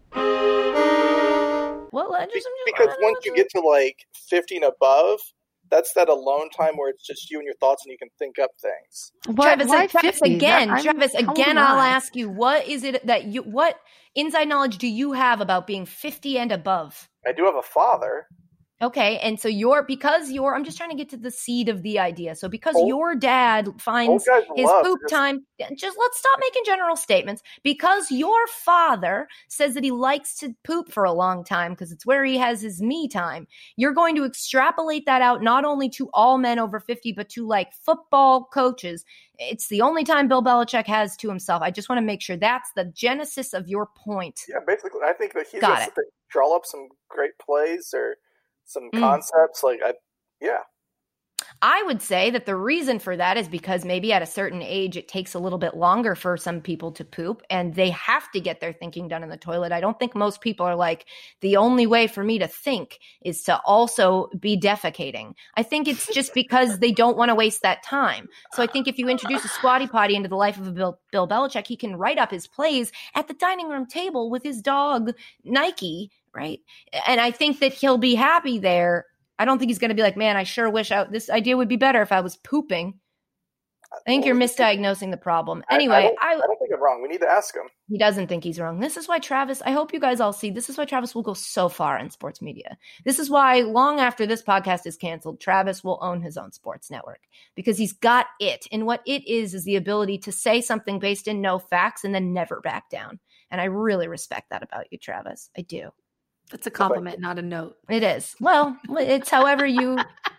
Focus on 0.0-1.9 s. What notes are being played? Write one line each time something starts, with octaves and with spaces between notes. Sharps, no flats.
C4 G#4 D#5
D4 D#4 G#4 A#4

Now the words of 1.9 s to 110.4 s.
Well, I just, I'm because once don't you get to like 50 and above, that's that alone time where it's just you and your thoughts and you can think up things. What- Travis, why Travis 50? again, That- Travis, again, I'll I? ask you, what is it that you, what inside knowledge do you have about being 50 and above? I do have a father. Okay, and so you're because you're. I'm just trying to get to the seed of the idea. So because Old- your dad finds his poop just- time, just let's stop making general statements. Because your father says that he likes to poop for a long time because it's where he has his me time. You're going to extrapolate that out not only to all men over 50, but to like football coaches. It's the only time Bill Belichick has to himself. I just want to make sure that's the genesis of your point. Yeah, basically, I think that he's Got just it. to draw up some great plays or some Mm. concepts. Like, I, yeah, I would say that the reason for that is because maybe at a certain age it takes a little bit longer for some people to poop and they have to get their thinking done in the toilet. I don't think most people are like the only way for me to think is to also be defecating. I think it's just because they don't want to waste that time. So I think if you introduce a squatty potty into the life of a Bill, Bill Belichick, he can write up his plays at the dining room table with his dog Nike, right? And I think that he'll be happy there I don't think he's going to be like, man, I sure wish I, this idea would be better if I was pooping. I think you're misdiagnosing the problem. Anyway, I, I, don't, I, don't, think I'm wrong. We need to ask him. He doesn't think he's wrong. This is why Travis, I hope you guys all see, this is why Travis will go so far in sports media. This is why, long after this podcast is canceled, Travis will own his own sports network because he's got it. And what it is, is the ability to say something based in no facts and then never back down. And I really respect that about you, Travis. I do. That's a compliment, not a note. It is. Well, it's however you,